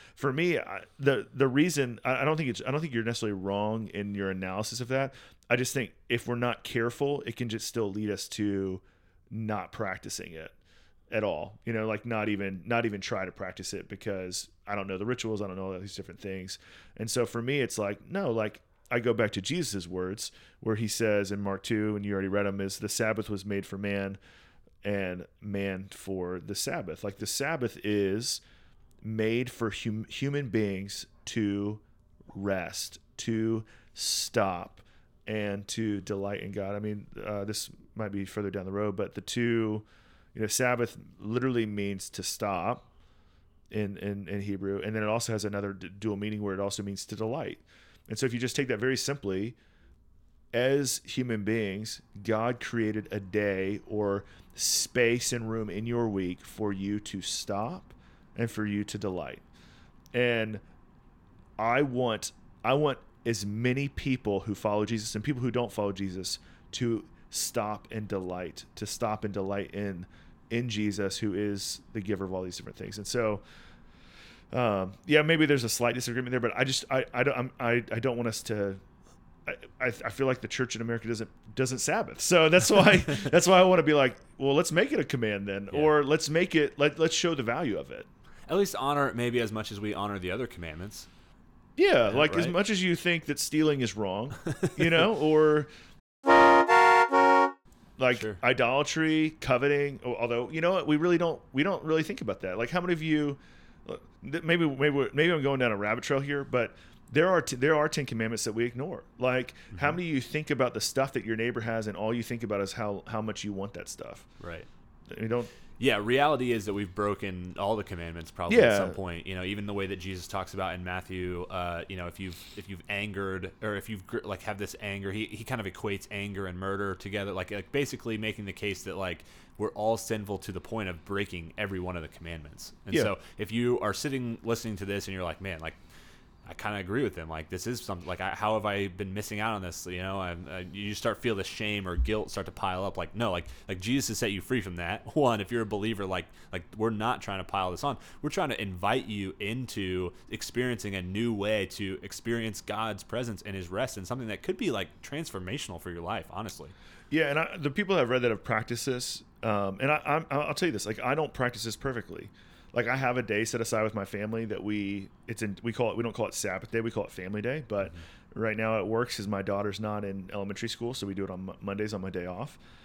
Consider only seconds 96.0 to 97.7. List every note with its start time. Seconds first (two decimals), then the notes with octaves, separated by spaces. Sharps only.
96.26 C#4 F4 A#4 D#5
96.68 F#4 A#4 F5 A5
97.11 C#4 F#4 A#4